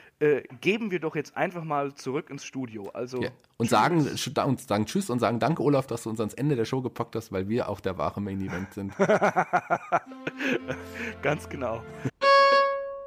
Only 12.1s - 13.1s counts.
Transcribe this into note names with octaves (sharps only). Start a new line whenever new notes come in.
C#5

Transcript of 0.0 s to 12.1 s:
äh, geben wir doch jetzt einfach mal zurück ins Studio. Also ja. und sagen, und sagen Tschüss und sagen Danke, Olaf, dass du uns ans Ende der Show gepackt hast, weil wir auch der wahre Main Event sind. Ganz genau.